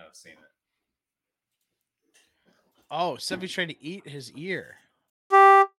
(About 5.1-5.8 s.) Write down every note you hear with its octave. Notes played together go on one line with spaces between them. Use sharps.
G4